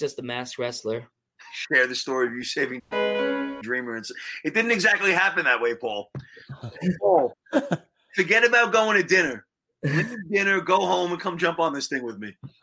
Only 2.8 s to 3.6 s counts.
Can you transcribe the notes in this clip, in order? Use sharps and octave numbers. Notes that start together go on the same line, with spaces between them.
G#3 B4
C#4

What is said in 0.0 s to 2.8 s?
just a mask wrestler. Share the story of you saving